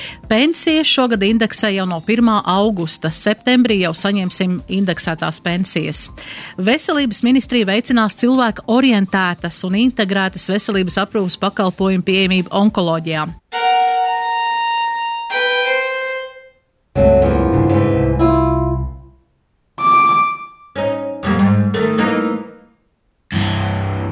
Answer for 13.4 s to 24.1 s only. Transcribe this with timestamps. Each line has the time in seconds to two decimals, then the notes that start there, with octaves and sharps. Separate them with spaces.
13.52 A#4 F#5
14.05 A#5
15.29 B4 G5
15.65 C5
16.95 C#2 G2 F#3 A3 C4
17.22 E2 F3 A#3
17.52 G2 C#3 D4
17.69 G#2 E3
17.94 C2
18.19 E4 F4
19.81 D6
20.75 C#4 D#4
21.23 F2 G3 A#3
21.39 G#2
21.74 D#3 A3
21.98 E3 A#3 D#4
23.32 G2 E3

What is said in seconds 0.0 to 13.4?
Pensijas šogad indeksē jau no 1. augusta, septembrī jau saņemsim indeksētās pensijas. Veselības ministrija veicinās cilvēku orientētas un integrētas veselības aprūpas pakalpojumu pieejamību onkoloģijā tehnoloģijā.